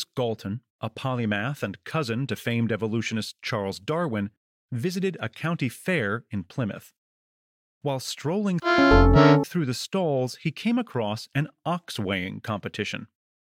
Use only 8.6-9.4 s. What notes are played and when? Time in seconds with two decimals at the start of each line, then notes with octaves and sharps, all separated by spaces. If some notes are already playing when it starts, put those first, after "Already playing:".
8.65 E4 F4
8.78 C#4
8.91 F1 A4
9.16 D3 C#4 A#4 E5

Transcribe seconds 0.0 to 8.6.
Galton, a polymath and cousin to famed evolutionist Charles Darwin, visited a county fair in Plymouth. While strolling